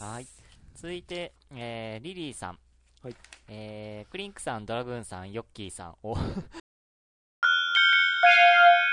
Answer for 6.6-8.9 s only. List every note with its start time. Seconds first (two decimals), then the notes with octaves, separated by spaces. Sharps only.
7.43 F6 F#6
7.75 G6 C#7 G7
7.93 C#7
8.23 F5 F#6 G#6 D#7